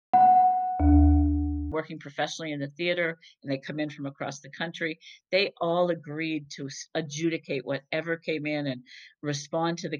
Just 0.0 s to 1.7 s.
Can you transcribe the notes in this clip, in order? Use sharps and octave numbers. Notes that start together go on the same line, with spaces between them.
F#5
D#2